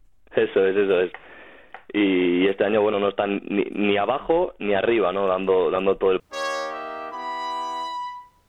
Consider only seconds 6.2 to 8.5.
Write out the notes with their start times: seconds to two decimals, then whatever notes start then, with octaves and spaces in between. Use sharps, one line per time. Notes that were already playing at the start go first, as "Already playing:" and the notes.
6.31 A#3 D#4 G4 C#5
6.71 E5
7.11 B3 E4 G4 B5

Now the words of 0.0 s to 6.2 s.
Eso es, eso es y este año bueno no están ni, abajo ni arriba no dando dando todo el